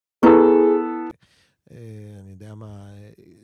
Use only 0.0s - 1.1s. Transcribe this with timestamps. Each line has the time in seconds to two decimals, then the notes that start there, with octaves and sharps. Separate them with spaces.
0.23 B3 E4 G#4 A4 B4 C#6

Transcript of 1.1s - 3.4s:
אה, אני יודע מה, אה,